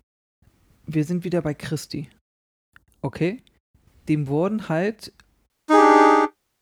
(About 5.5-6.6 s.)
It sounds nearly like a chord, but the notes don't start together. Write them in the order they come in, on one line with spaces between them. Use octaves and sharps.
D#4 G#4 G4 D4